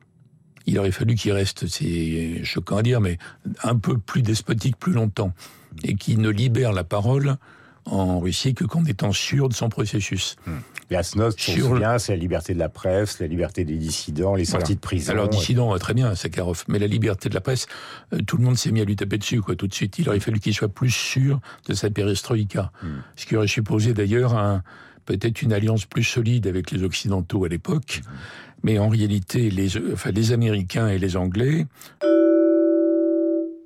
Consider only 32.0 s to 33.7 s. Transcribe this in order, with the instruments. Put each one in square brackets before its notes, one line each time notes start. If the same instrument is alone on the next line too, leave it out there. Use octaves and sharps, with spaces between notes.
[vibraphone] E4 F#4 D5